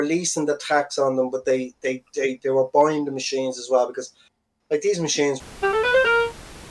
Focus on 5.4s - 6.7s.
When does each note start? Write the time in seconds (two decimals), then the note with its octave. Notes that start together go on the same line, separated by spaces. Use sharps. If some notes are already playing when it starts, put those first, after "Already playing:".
5.62 G4
5.73 A4
5.83 B4
5.94 C5
6.05 A#4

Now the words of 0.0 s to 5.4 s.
leasing the tax on them, but they, they, they, they were buying the machines as well because like these machines